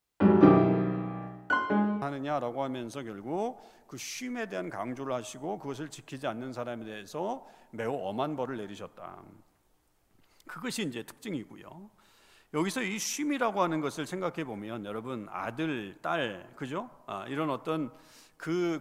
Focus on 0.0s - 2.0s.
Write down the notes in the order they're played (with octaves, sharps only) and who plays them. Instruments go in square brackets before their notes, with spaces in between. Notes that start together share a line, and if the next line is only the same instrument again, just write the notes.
[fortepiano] F2 G#2 F#3 G3
B1 D#3 G3 C4 E4 D6
C6 F#6
G#3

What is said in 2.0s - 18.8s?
하느냐라고 하면서 결국 그 쉼에 대한 강조를 하시고 그것을 지키지 않는 사람에 대해서 매우 엄한 벌을 내리셨다. 그것이 이제 특징이고요. 여기서 이 쉼이라고 하는 것을 생각해 보면 여러분 아들, 딸, 그죠? 아, 이런 어떤 그